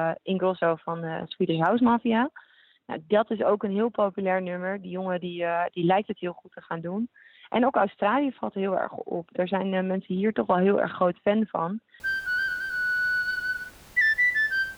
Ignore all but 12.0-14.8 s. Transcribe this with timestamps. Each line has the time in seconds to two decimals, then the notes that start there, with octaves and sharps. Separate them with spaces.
12.04 G6
12.26 F#6
12.38 G6
12.48 F#6
12.60 G6
12.70 F#6
13.97 B6
14.01 A6
14.18 B6
14.35 A6
14.50 G6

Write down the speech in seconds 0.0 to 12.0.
Ingrosso van Swedish House Mafia. Nou, dat is ook een heel populair nummer. Die jongen die, die lijkt het heel goed te gaan doen. En ook Australië valt heel erg op. Daar zijn mensen hier toch wel heel erg groot fan van.